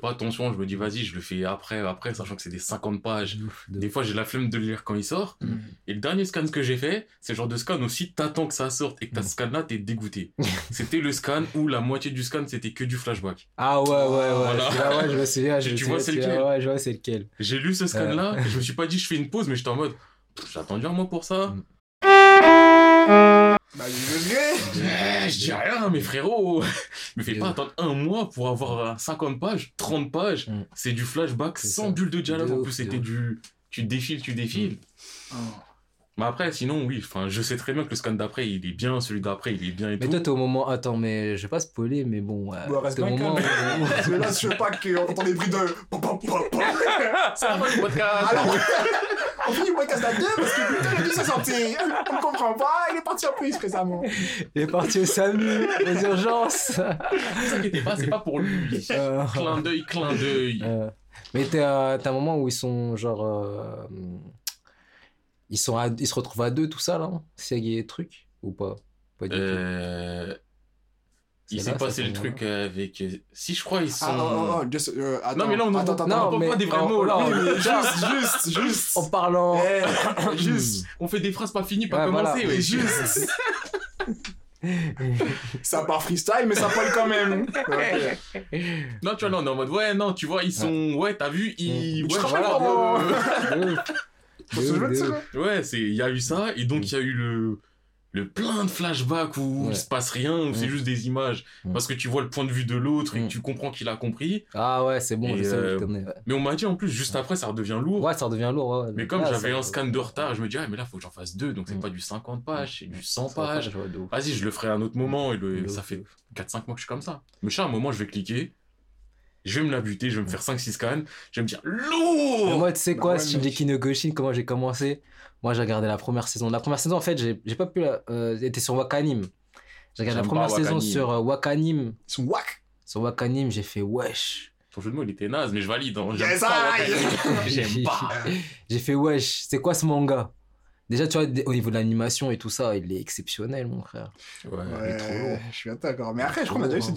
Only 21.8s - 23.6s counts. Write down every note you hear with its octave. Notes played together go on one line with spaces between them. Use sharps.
G4
E4
G#3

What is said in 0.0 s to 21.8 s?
pas attention, je me dis vas-y, je le fais après, après, sachant que c'est des 50 pages. Des fois j'ai la flemme de le lire quand il sort. Mm. Et le dernier scan que j'ai fait, c'est le genre de scan aussi, t'attends que ça sorte et que t'as Mm. ce scan là, t'es dégoûté. c'était le scan où la moitié du scan c'était que du flashback. Ah ouais, ouais, ouais. Voilà. Ouais, je me souviens. je Tu- vois, c'est lequel Ouais, je vois, c'est lequel. J'ai lu ce scan là, et je me suis pas dit je fais une pause, mais j'étais en mode, j'ai attendu un mois pour ça. Mm.